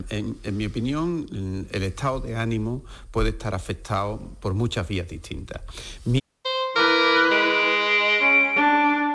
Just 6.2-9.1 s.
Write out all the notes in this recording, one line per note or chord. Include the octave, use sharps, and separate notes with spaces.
C5
E4 A#4 B4 D6
G#3 D7
C#4
D4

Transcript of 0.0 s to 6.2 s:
en, mi opinión, el estado de ánimo puede estar afectado por muchas vías distintas. Mi